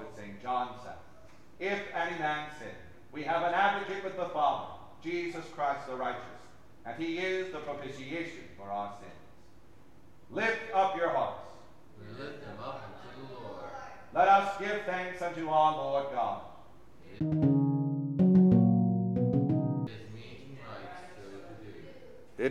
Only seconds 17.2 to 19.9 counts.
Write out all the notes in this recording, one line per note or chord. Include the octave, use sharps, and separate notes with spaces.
D#3 D#4
D#3 D#4
C#3 C#4
F#3
F#3
A#2 A#3
B2 B3
C#3 C#4
D#3 D#4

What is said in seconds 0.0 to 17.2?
it St. John said, If any man sin, we have an advocate with the Father, Jesus Christ the righteous, and he is the propitiation for our sins. Lift up your hearts. We lift them up unto the Lord. Let us give thanks unto our Lord God. It